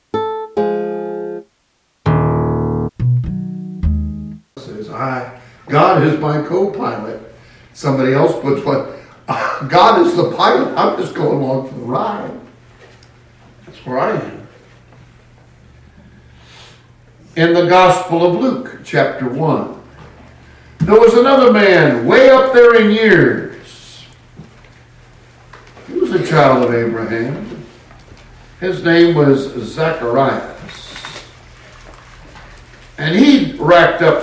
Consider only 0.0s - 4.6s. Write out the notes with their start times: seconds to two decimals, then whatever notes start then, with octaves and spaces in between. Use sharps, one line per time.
0.14 A4
0.57 F3 G#3 G#4
2.06 D#1
3.00 B2
3.24 D#3 F#3
3.83 D#2 G#3